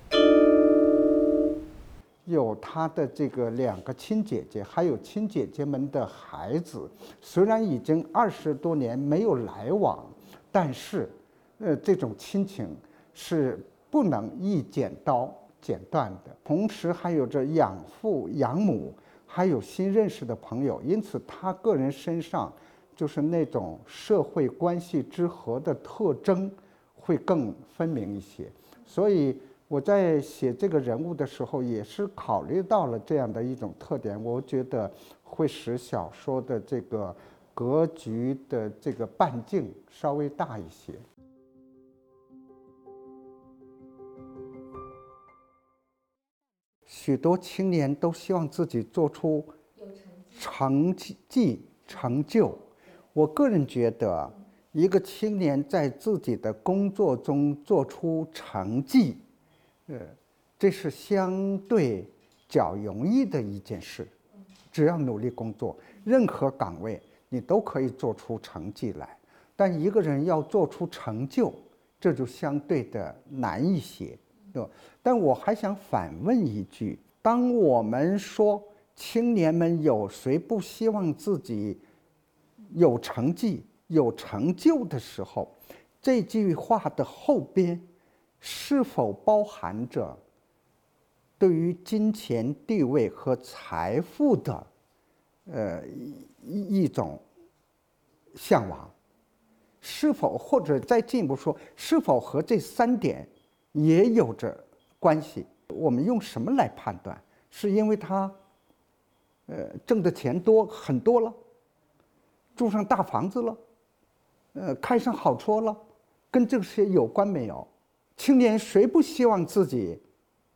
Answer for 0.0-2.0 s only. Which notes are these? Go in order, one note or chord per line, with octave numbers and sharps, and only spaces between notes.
D4 D#4 F4 A4 D5 D#5